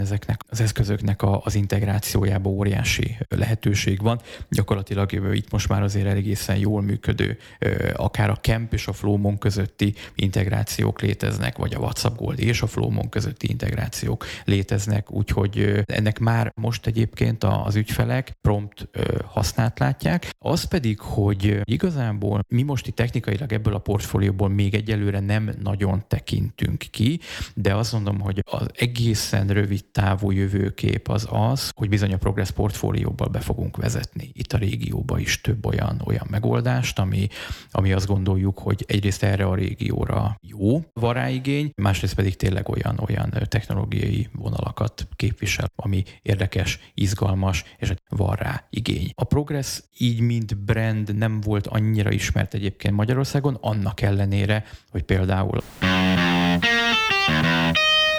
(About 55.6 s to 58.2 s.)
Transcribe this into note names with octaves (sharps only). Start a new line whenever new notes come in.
F#2
F2
A#3
A4
G4
D#2
E2
D#5